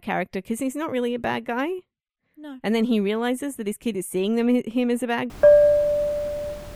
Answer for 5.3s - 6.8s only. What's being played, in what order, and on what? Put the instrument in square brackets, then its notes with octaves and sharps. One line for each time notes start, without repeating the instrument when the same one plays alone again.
[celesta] D5